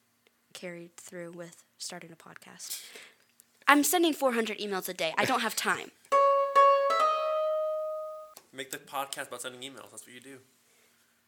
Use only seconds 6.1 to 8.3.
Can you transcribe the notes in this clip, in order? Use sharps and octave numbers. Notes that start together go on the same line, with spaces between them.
C#5
C#5
E5
D#5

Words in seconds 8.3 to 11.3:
Make the podcast about sending emails. That's what you do.